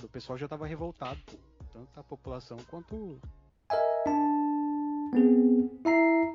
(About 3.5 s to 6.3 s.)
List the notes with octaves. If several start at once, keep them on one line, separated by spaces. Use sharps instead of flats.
A#4 D#5 E5 G#5
D4 A5
B3 C4 G#4
E4 E5 A#5 C7